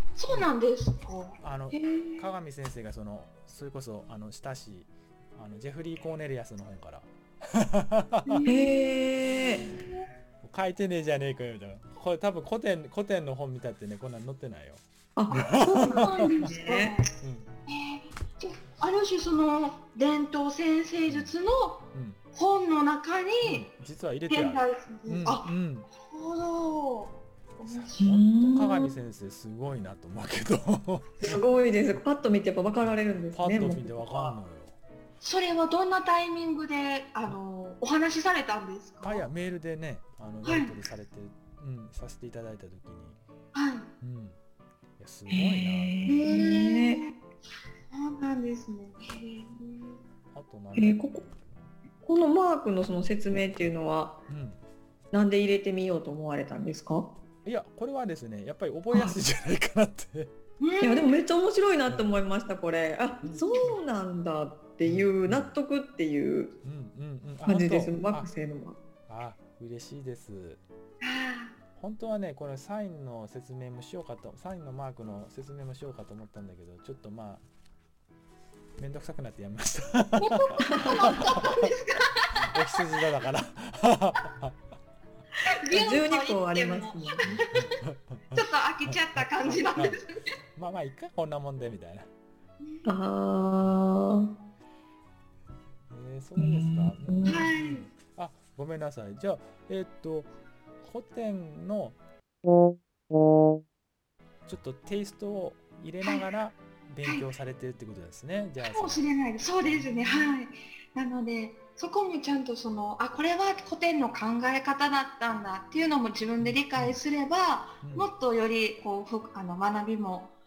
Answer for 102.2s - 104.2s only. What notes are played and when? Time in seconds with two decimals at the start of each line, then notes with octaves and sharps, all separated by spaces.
102.46 F3
103.13 D#3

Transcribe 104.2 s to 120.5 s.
ちょっとテイストを入れながら勉強されてるってことですね、はい、じゃあかもしれないそうですね。はい。なのでそこもちゃんとそのあこれは古典の考え方だったんだっていうのも自分で理解すれば、うん、もっとよりこうふあの学びも